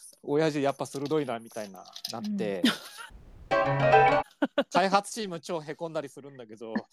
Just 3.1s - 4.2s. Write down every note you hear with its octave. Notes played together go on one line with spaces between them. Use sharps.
E4 G4 C5 C#5
C#3
A#3 D#4
A4 B4 E5 G5
C#4 D4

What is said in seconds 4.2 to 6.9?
開発チーム超へこんだりするんだけど、